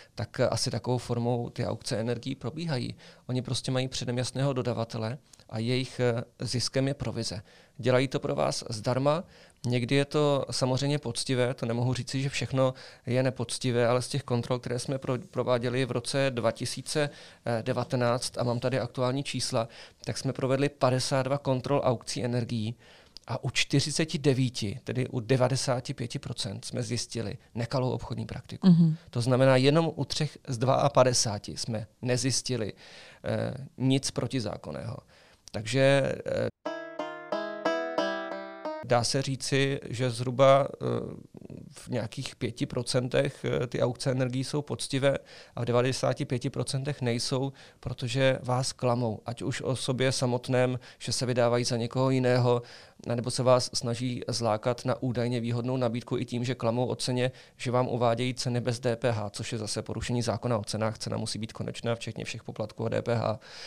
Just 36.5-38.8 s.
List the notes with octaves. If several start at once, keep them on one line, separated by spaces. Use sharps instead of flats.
D#3 E4
D#3 F4
G#3 E4
B3 E4
G3 E4
G3
D#4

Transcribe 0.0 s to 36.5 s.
tak asi takovou formou ty aukce energií probíhají. Oni prostě mají předem jasného dodavatele a a jejich eh, ziskem je provize. Dělají to pro vás zdarma, někdy je to samozřejmě poctivé, to nemohu říci, že všechno je nepoctivé, ale z těch kontrol, které jsme prováděli v roce 2019 a mám tady aktuální čísla, tak jsme provedli 52 kontrol aukcí energií a u 49, tedy u 95% jsme zjistili nekalou obchodní praktiku. Mm-hmm. To znamená, jenom u třech z 52 jsme nezjistili eh, nic protizákonného. Takže eh,